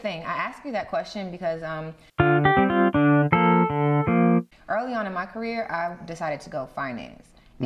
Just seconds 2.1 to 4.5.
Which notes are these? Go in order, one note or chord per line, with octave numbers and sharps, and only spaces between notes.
D3 F4
G4
G3 C4
F4
D3 D4
F3 A#3 A4
D3
F3 A#3